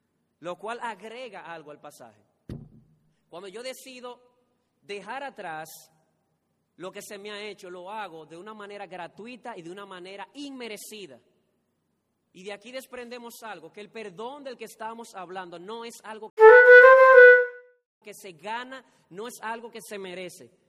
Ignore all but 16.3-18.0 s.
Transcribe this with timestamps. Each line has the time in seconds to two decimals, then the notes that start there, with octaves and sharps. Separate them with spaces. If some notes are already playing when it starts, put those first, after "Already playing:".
16.38 A4
16.49 B4
16.64 B4
16.81 C5
16.96 C5
17.13 B4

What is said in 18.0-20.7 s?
que se gana, no es algo que se merece.